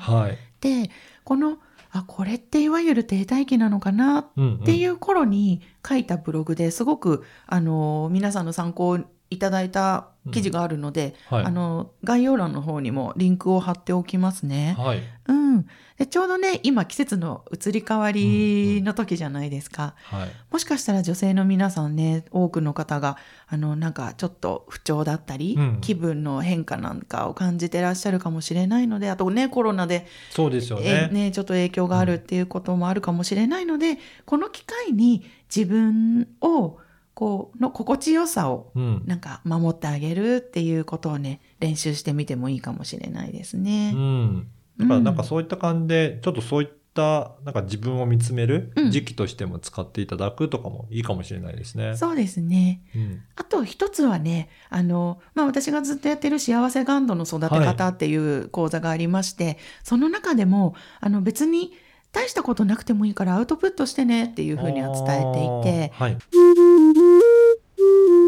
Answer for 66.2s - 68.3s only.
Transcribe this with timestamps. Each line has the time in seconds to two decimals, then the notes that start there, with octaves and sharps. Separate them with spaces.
66.34 F4
66.56 F4
66.78 D#4
66.95 D#4
67.00 F4
67.21 A#4
67.79 G4
68.07 F4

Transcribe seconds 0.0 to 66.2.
はい。で、この、あ、これっていわゆる停滞期なのかなうん、うん。っていう頃に書いたブログですごく、あの、皆さんの参考いただいた記事があるので、はいあの、概要欄の方にもリンクを貼っておきますね。はい。うん。でちょうどね、今季節の移り変わりの時じゃないですか。はい。もしかしたら女性の皆さんね、多くの方が、あの、なんかちょっと不調だったり、うん気分の変化なんかを感じてらっしゃるかもしれないので、あとね、コロナで、そうですよえね。ね、ちょっと影響があるっていうこともあるかもしれないので、この機会に自分を、こう、の心地よさを、なんか守ってあげるっていうことをね、練習してみてもいいかもしれないですね。うん。だからなんかそういった感じで、ちょっとそういった、なんか自分を見つめる時期としても使っていただくとかもいいかもしれないですね。そうですね。うん。あと一つはね、あの、まあ、私がずっとやってる幸せガンドの育て方っていう講座がありまして、その中でも、あの別に大したことなくてもいいからアウトプットしてねっていうふうには伝えていて、はい。